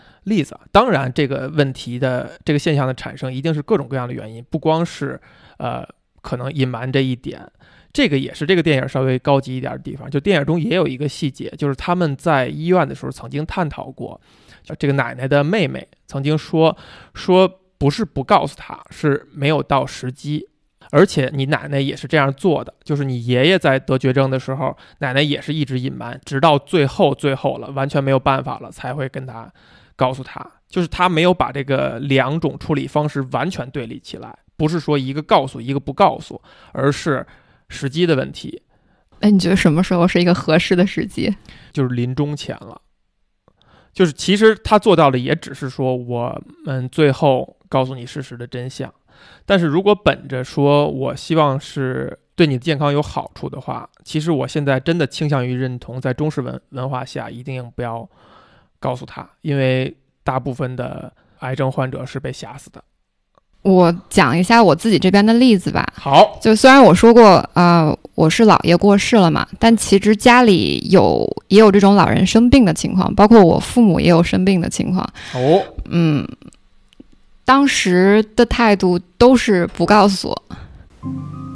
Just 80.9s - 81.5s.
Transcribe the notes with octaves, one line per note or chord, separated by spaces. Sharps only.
G2 D3 F3 C4 C6
D6
D#6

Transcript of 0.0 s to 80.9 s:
例子。当然，这个问题的这个现象的产生，一定是各种各样的原因，不光是呃可能隐瞒这一点。这个也是这个电影稍微高级一点的地方。就电影中也有一个细节，就是他们在医院的时候曾经探讨过。这个奶奶的妹妹曾经说：“说不是不告诉他，是没有到时机。而且你奶奶也是这样做的，就是你爷爷在得绝症的时候，奶奶也是一直隐瞒，直到最后最后了，完全没有办法了，才会跟他告诉他。就是他没有把这个两种处理方式完全对立起来，不是说一个告诉一个不告诉，而是时机的问题。哎，你觉得什么时候是一个合适的时机？就是临终前了。”就是，其实他做到的也只是说，我们最后告诉你事实的真相。但是如果本着说我希望是对你的健康有好处的话，其实我现在真的倾向于认同，在中式文文化下，一定不要告诉他，因为大部分的癌症患者是被吓死的。我讲一下我自己这边的例子吧。好，就虽然我说过，呃，我是姥爷过世了嘛，但其实家里有也有这种老人生病的情况，包括我父母也有生病的情况。哦，嗯，当时的态度都是不告诉我，